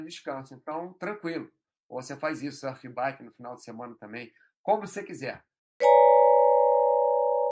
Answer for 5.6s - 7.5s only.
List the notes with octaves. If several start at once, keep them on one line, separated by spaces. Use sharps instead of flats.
B4 C#5 D5 G#5 A#5